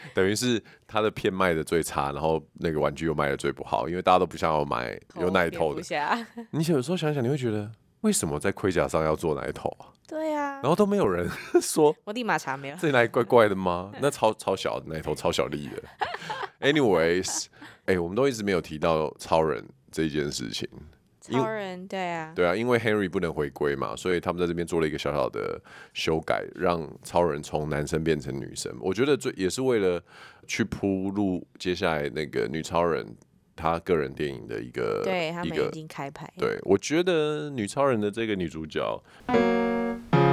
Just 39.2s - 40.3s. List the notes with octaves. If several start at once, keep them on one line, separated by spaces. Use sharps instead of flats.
B3
F#3 A#3
C#3 F3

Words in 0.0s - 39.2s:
等于是他的片卖的最差，然后那个玩具又卖的最不好，因为大家都不想要买有奶头的。你有时候想想，你会觉得为什么在盔甲上要做奶头啊？对呀、啊，然后都没有人说，我立马查没有，这里哪里怪怪的吗？那超超小奶头，超小粒的。Anyways，哎、欸，我们都一直没有提到超人这件事情。超人对啊，对啊，因为 Henry 不能回归嘛，所以他们在这边做了一个小小的 修改，让超人从男生变成女生。我觉得最也是为了去铺路接下来那个女超人她个人电影的一个，对，他们已经开拍。对，我觉得女超人的这个女主角